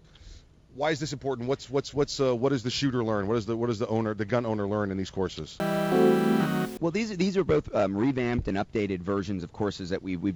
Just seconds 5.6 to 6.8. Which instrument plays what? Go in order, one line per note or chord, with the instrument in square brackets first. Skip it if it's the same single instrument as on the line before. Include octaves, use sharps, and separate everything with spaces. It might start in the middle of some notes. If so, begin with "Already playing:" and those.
Already playing: [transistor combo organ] E3 G3 [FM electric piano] D#5
[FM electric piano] A3 C4 F#4
[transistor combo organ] D#3 F#3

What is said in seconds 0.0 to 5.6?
why is this important? What's what's what's uh, what does the shooter learn? What is the what does the owner the gun owner learn in these courses?